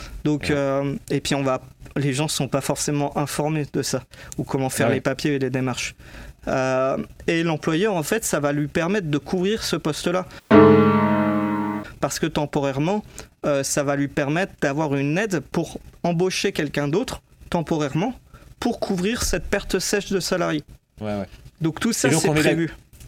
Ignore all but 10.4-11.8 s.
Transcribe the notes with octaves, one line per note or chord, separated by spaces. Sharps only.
G#2 D3 G#3 A3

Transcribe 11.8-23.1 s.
parce que temporairement, euh, ça va lui permettre d'avoir une aide pour embaucher quelqu'un d'autre temporairement pour couvrir cette perte sèche de salarié. Donc tout ça, c'est prévu